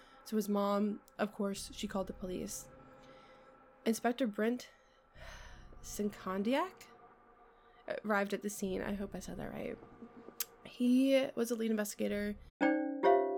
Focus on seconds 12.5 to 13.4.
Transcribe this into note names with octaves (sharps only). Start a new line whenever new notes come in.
C#4 D#4 C5 D5 G5
F4 G4 C5 C#5 E5 F5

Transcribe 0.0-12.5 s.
So his mom, of course, she called the police. Inspector Brent Secondiak arrived at the scene. I hope I said that right. He was a lead investigator.